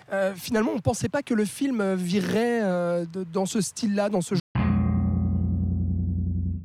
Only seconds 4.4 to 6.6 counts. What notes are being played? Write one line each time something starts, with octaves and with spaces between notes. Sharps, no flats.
B1 F2 G#3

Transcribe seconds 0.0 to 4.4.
euh, finalement on pensait pas que le film euh, virerait euh, de- dans ce style-là, dans ce Non.